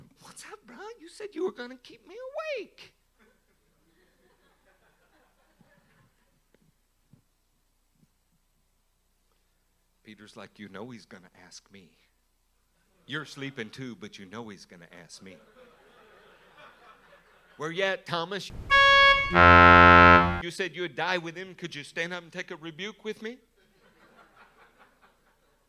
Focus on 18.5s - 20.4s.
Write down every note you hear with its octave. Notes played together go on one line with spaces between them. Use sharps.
C#5
F2